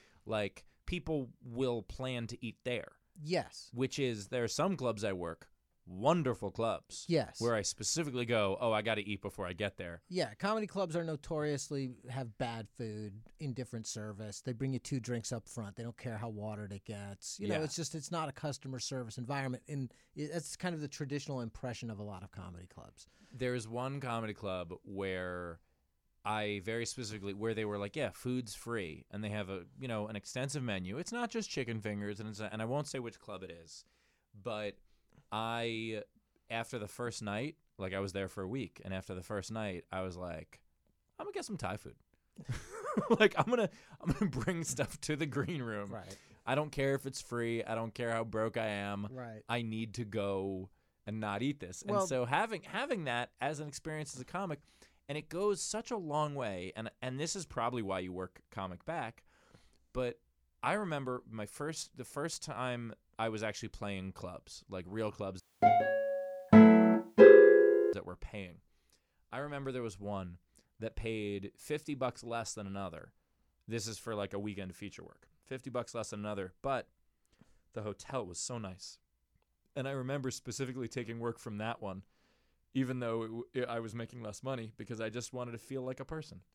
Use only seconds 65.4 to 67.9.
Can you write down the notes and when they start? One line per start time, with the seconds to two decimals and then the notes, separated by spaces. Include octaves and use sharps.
65.62 F5 F#5
65.80 C#5
66.52 F#3 A3 B3 E4 E5
67.18 F4 G4 G#4 B4 C5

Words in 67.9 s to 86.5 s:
that were paying. I remember there was one that paid 50 bucks less than another. This is for like a weekend feature work. 50 bucks less than another, but the hotel was so nice. And I remember specifically taking work from that one, even though it, it, I was making less money because I just wanted to feel like a person.